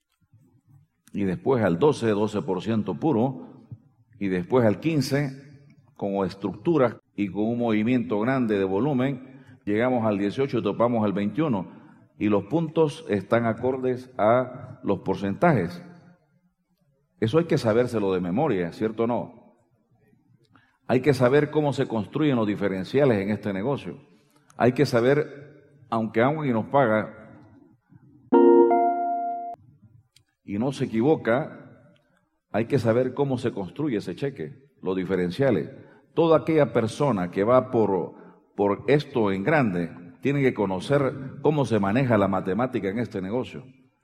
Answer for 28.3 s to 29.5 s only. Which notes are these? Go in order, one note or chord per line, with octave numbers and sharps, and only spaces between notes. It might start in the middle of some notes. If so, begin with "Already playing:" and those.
B3 C#4 F4 A#4 A#5
F5